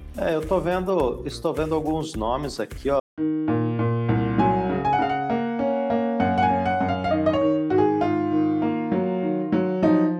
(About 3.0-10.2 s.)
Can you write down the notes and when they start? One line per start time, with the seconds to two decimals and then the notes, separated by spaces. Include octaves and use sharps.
3.18 D#3
3.48 A#2
3.79 A#2
4.09 C2
4.38 F#3 G#5
4.69 C#3
4.85 G#5
4.93 F#5
4.99 C#3 F5
5.09 F#5
5.30 A#3
5.59 C#4
5.90 A#3
6.20 F#2 F#5
6.38 F#5
6.42 G#5
6.50 C#4
6.66 F#5
6.81 F#2
6.88 F5
7.04 F5
7.11 D#3 D#5
7.26 D#5
7.33 C#5
7.41 D#3
7.70 G#2 F#4
7.78 G#4
8.01 G#2 F4
8.31 D#3
8.62 A#3
8.92 F#3
9.22 D#3
9.52 F#3
9.83 F3 D#4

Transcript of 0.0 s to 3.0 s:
É, eu tô vendo, estou vendo alguns nomes aqui, ó.